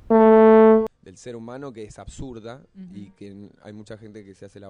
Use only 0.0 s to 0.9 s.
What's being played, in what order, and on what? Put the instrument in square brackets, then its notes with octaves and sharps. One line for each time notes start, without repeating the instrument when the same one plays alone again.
[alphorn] A3